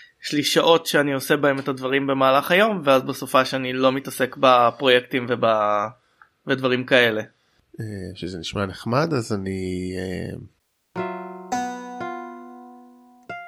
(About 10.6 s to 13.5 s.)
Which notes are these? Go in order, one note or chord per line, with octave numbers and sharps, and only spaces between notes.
F#3 F4 E5
B3
F4
F5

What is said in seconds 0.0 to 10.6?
יש לי שעות שאני עושה בהם את הדברים במהלך היום ואז בסופה שאני לא מתעסק בפרויקטים וב... ודברים כאלה. אה, שזה נשמע נחמד אז אני אה,